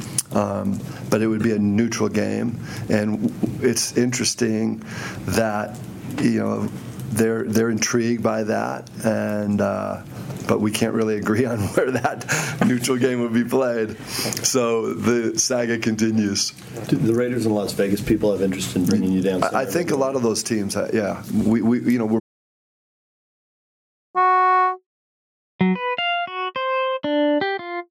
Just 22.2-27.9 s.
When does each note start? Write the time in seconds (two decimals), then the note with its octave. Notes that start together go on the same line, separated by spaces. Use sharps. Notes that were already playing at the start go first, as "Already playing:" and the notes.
24.16 F#4
25.61 F#3
25.75 B4
25.98 F5
26.27 F#4
26.56 C5
27.04 D4
27.41 G4
27.59 F4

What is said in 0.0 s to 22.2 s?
Um, but it would be a neutral game, and it's interesting that you know they're they're intrigued by that, and uh, but we can't really agree on where that neutral game would be played. So the saga continues. Do the Raiders in Las Vegas people have interest in bringing you down? I, I think a lot of those teams, uh, yeah, we, we you know we're